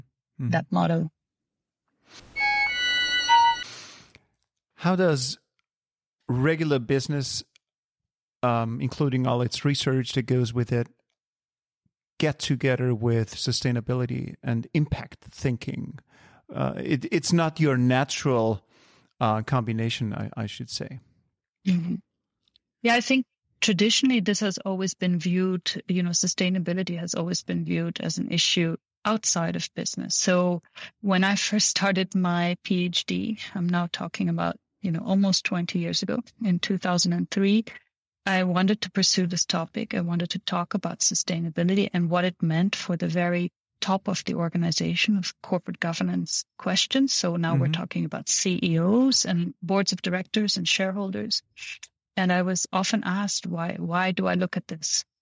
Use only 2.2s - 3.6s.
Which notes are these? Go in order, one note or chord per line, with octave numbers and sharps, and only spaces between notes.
G#5 C#7
F#6 B6
A#5